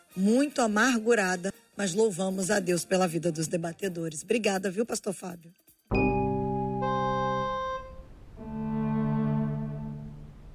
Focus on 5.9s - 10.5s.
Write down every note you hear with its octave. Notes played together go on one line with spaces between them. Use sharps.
G#1 C3 G3 G4 G#5 D#7
C5
D3 A3